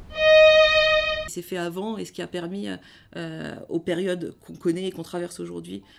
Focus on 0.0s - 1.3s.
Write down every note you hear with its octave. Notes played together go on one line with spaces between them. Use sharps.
D#5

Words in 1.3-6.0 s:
s'est fait avant et ce qui a permis euh, aux périodes qu'on connaît et qu'on traverse aujourd'hui